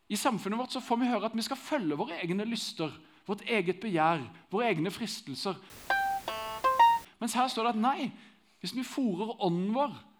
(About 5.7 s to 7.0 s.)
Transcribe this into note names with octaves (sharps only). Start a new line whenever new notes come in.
G5
A3
C5
A#5